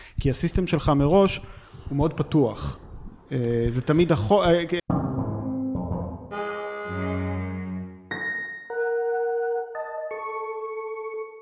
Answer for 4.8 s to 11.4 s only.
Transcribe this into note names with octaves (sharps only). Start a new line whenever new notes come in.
C3 D#3
G#2 E3 G#3
C4
F2
E2 F3
G#3
F#2
A#6
A#4 F#5
D#5 A5
A4 C#6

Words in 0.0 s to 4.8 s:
כי הסיסטם שלך מראש הוא מאוד פתוח. אה, זה תמיד החוק,